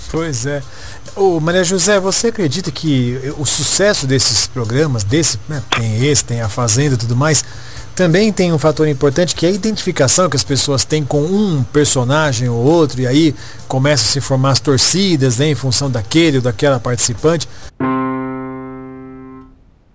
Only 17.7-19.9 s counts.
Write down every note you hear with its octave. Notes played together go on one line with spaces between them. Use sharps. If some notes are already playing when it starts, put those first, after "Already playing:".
C3 C4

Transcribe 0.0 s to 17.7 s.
Pois é. Ô, Maria José, você acredita que o sucesso desses programas, desse, né, tem esse, tem a Fazenda e tudo mais, também tem um fator importante que é a identificação que as pessoas têm com um personagem ou outro, e aí começam a se formar as torcidas né, em função daquele ou daquela participante.